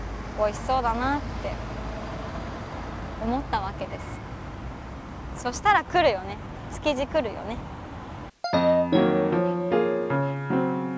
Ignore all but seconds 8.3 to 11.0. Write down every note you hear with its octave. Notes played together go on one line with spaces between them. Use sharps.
F5
F2 D#5
D#3 F#3 A#3 C#5
F3
A#3 F4 G#4
C#3
F#3 C4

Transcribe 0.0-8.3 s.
美味しそうだなって思ったわけです。そしたら来るよね。築地来るよね。